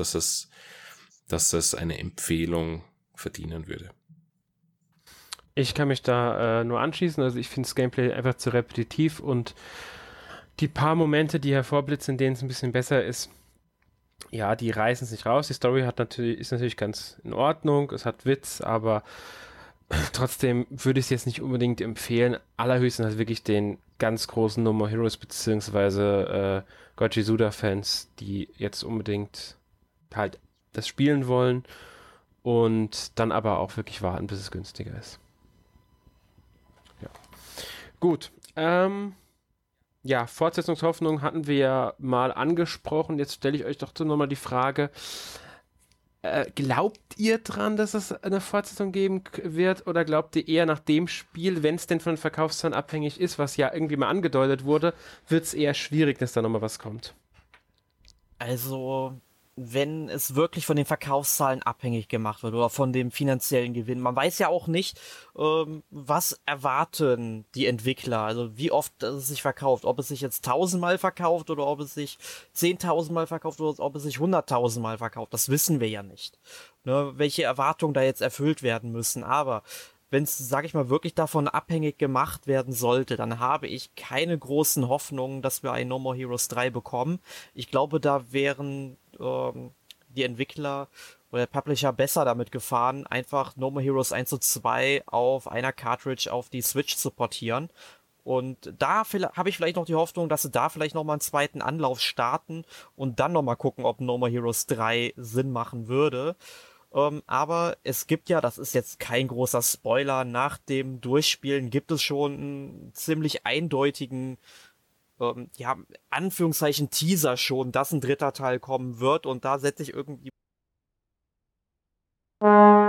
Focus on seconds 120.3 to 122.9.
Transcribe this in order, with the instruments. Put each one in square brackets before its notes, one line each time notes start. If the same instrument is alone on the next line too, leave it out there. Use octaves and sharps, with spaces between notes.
[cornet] G#3